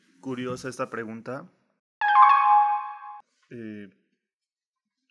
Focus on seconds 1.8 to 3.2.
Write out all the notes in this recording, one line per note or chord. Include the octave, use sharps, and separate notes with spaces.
G#5
G6
C6
C#6
G#5